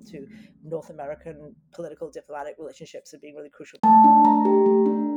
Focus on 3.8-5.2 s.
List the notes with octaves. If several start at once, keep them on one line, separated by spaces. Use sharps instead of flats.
A3 A5
D4
A3 A#5
G4
A3
D4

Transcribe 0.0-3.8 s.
to North American political diplomatic relationships and being really crucial